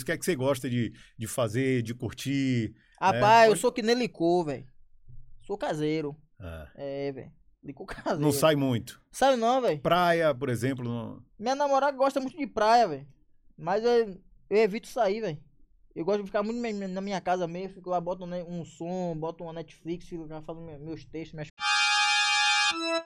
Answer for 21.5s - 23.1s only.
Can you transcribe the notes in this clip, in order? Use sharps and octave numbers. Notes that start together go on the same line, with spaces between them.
G#5 D6 D#6 F6 G6 A6
E4 E6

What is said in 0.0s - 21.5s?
O que é que você gosta de, de fazer, de curtir? Rapaz, eu pode- sou que nem licor, velho. Sou caseiro. Ah, É, velho. Licor caseiro. não sai muito. Sabe não, velho. Praia, por exemplo. não- Minha namorada gosta muito de praia, velho. Mas eu, eu evito sair, velho. Eu gosto de ficar muito na minha- casa mesmo. Fico lá, boto um som, boto uma Netflix, fico lá fazendo me- meus textos, minhas